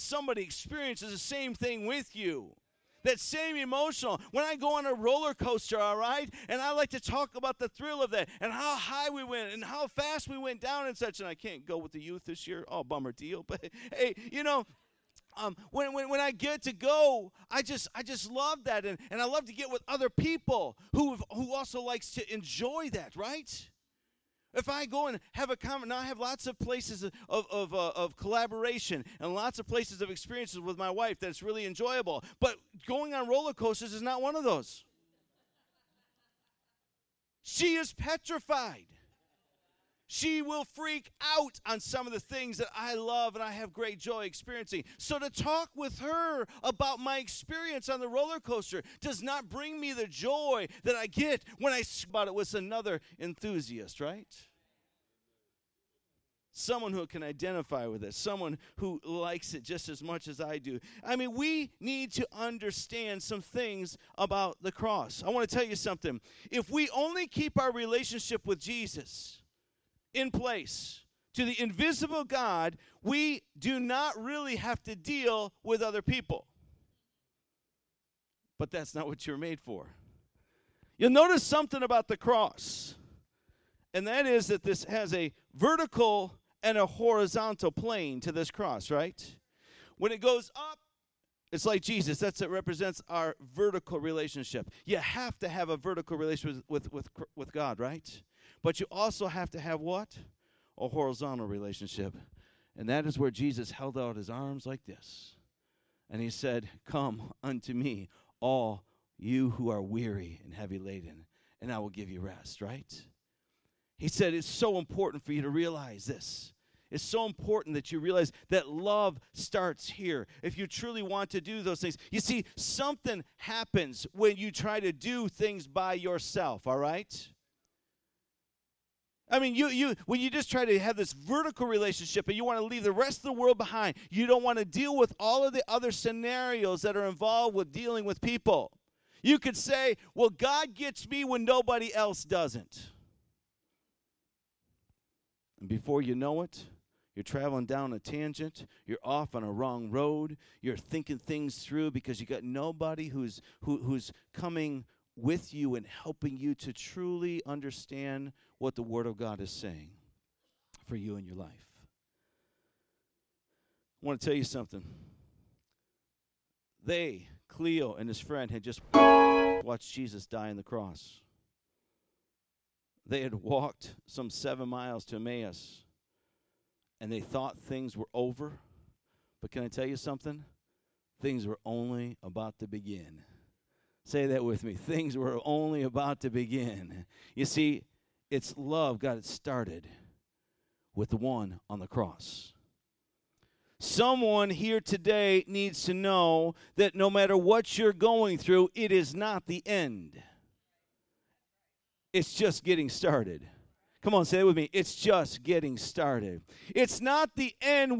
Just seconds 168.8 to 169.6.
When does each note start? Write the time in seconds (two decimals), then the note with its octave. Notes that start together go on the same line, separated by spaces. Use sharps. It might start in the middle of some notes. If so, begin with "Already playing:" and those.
168.94 C#4 G#4 A#4 E5 G#5 B5 C#6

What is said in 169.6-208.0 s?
watched Jesus die on the cross. They had walked some seven miles to Emmaus and they thought things were over. But can I tell you something? Things were only about to begin. Say that with me. Things were only about to begin. You see, it's love got it started with the one on the cross. Someone here today needs to know that no matter what you're going through, it is not the end. It's just getting started. Come on, say it with me. It's just getting started. It's not the end